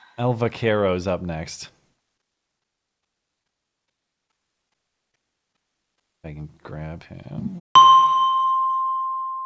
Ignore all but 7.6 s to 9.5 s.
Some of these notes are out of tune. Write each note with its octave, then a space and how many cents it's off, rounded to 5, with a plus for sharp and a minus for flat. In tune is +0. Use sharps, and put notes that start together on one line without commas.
C6 +10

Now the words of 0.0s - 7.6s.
El Vaquero's up next. I can grab him.